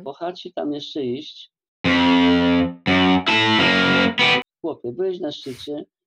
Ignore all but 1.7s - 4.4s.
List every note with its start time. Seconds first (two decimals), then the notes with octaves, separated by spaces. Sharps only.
1.85 F2
2.87 F#2
3.28 E4 A5
3.58 F#2 A#3
4.19 B3 G4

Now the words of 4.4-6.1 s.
chłopie, byłeś na szczycie